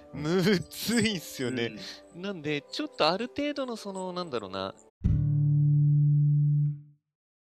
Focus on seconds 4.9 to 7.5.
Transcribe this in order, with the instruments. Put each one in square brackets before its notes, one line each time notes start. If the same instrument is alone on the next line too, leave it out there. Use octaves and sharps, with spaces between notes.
[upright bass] A2 D3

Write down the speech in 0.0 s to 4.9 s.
むずいっすよね。うんなんで、ちょっとある程度のその、なんだろうな、